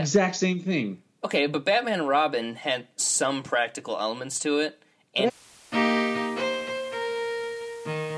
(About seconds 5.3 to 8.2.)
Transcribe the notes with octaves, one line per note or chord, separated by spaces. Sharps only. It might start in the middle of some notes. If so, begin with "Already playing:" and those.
A#3 D#4 G4
C5
A#4
D#3